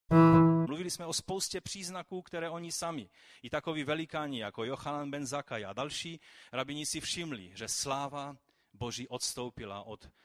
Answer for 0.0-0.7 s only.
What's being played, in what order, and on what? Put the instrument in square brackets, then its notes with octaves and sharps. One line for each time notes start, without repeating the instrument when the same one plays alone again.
[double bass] E3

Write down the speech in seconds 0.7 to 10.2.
Mluvili jsme o spoustě příznaků, které oni sami, i takoví velikáni jako Johanan ben Zakaj a další rabini si všimli, že sláva Boží odstoupila od